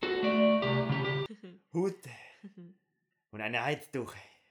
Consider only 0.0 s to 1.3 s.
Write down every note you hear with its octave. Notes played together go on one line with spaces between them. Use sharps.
F#4 A4
A3 D5
C2 G4
C#3 G4
G4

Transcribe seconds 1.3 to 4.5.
Hut und eine Heiztuche.